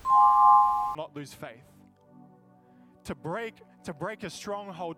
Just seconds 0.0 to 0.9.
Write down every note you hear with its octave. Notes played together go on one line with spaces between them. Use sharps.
F#5 G#5 C6 D6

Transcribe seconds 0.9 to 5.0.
not lose faith. To break, to break a stronghold,